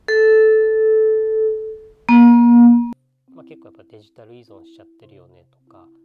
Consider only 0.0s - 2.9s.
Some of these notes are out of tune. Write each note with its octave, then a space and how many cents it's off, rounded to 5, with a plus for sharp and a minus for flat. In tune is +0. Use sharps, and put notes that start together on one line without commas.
A4 -10
A#3 +35